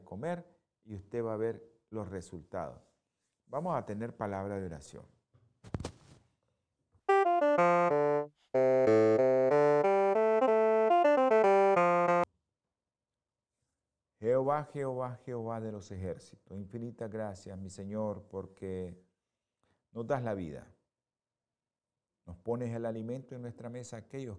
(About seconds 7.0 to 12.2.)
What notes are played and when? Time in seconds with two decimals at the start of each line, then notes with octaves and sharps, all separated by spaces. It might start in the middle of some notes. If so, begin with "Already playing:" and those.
7.09 G4
7.25 F4
7.41 D4
7.58 F3
7.90 D3
8.54 C3
8.86 A2
9.18 C3
9.50 D3
9.83 G3
10.15 A3
10.41 C4
10.47 A3
10.90 F4
11.04 D4
11.17 C4
11.30 A3
11.43 G3
11.76 F3
12.07 F3